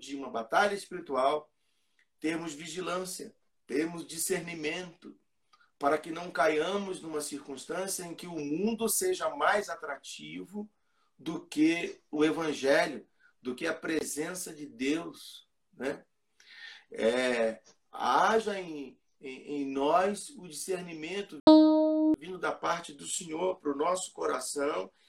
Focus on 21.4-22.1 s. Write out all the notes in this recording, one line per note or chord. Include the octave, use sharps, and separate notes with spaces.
D#4